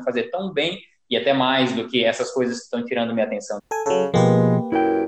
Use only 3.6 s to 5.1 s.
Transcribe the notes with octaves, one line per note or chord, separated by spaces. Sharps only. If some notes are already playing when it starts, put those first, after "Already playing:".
A4 G#5
C#3 F#3 A4
B2 F3 G#3 A#3 G4 B4
F#2 E4 G5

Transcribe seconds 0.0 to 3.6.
fazer tão bem e até mais do que essas coisas que estão tirando minha atenção